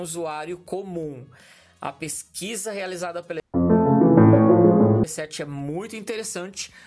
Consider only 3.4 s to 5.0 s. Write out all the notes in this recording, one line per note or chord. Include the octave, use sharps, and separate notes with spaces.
F2
A3
C#3
E3
A2
C#4
F3
G#3
A2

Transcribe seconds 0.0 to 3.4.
usuário comum. A pesquisa realizada pela